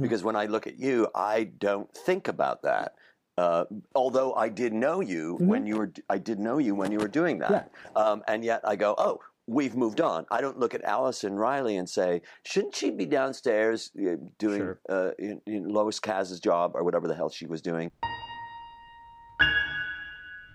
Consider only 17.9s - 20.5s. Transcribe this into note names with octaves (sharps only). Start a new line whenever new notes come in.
A#5
F#6 G#6 F7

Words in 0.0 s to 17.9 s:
Because when I look at you, I don't think about that. Uh, although I did know you when you were, I did know you when you were doing that, um, and yet I go, oh, we've moved on. I don't look at Allison Riley and say, shouldn't she be downstairs uh, doing Sure. uh, in, in Lois Kaz's job or whatever the hell she was doing?